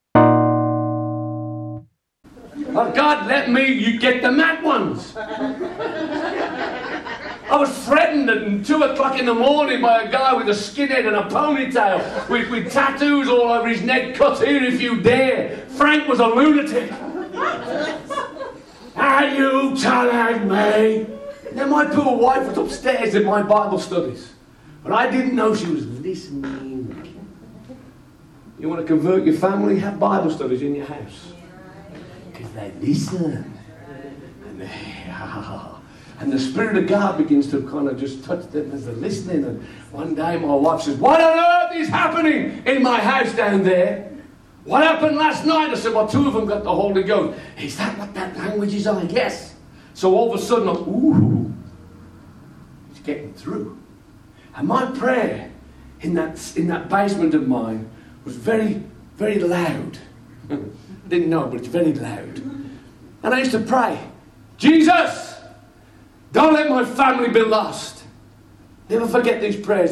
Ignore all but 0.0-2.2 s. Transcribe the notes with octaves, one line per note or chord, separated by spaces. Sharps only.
A#2 D#4 D5 F#5 C6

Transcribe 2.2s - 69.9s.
Oh God, let me, you get the mad ones. I was threatened at 2 o'clock in the morning by a guy with a skinhead and a ponytail with, with tattoos all over his neck, cut here if you dare. Frank was a lunatic. Are you telling me? Then my poor wife was upstairs in my Bible studies. But I didn't know she was listening. You want to convert your family? Have Bible studies in your house. Because they listen. And they, and the Spirit of God begins to kind of just touch them as they're listening. And one day my wife says, What on earth is happening in my house down there? What happened last night? I said, Well, two of them got the Holy Ghost. Is that what that language is on? Yes. So all of a sudden, I'm, ooh, it's getting through. And my prayer in that, in that basement of mine was very, very loud. I didn't know, but it's very loud. And I used to pray, Jesus! Don't let my family be lost. Never forget these prayers.